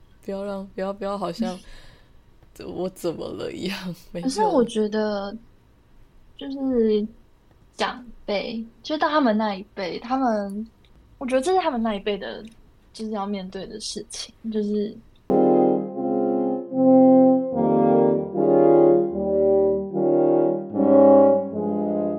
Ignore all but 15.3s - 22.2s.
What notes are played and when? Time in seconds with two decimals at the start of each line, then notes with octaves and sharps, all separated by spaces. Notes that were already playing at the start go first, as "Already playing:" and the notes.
Already playing: D#3 G3 C4 F4 G#4
15.92 C#3 G#3 C4 F4 G#4
16.72 C3 F3 C4
17.52 F2 D#3 G3 A#3
18.32 D#3 G3 C#4 F4 G#4
19.12 D#2 D#3 G3
19.92 D#3 G3 C#4 F4
20.72 G#2 G3 C#4
21.52 G2 F3 G#3